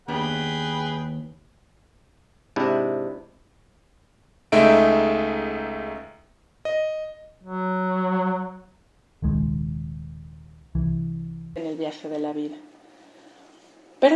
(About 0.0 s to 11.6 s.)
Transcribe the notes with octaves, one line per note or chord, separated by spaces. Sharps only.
D#2 B3 D4 G#4 B4 G5
G#2 C3 D4 E4
C#2 G#3 A3 D#4 E5 D7
D#5
F#3
D#1 C2 D#3 G#3
C2 E3